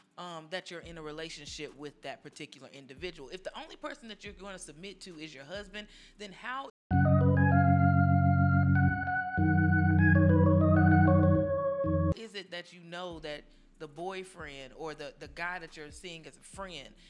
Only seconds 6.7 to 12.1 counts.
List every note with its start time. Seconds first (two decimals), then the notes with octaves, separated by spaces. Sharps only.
6.91 F#2 C#3 F#5
7.05 D#5
7.21 B4
7.37 G#5
7.52 F5
8.75 F#5
9.07 F#5
9.37 F#2 D#3
9.99 G#5
10.15 C#5
10.29 B4
10.46 C#5
10.61 D#5
10.76 F#5
10.92 F#5
11.08 C#5
11.23 C#5
11.84 F2 D#3